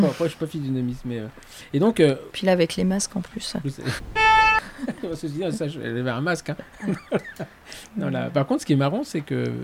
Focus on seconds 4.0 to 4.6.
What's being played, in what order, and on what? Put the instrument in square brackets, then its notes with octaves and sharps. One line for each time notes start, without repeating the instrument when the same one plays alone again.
[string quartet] A4